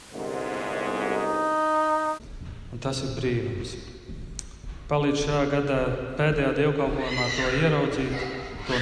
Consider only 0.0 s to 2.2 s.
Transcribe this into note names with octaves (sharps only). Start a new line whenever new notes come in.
G1 C2 G#2
D#4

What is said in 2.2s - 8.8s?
Un tas ir brīnums. Palīdz šajā gadā pēdējā dievkalpojumā to ieraudzīt, to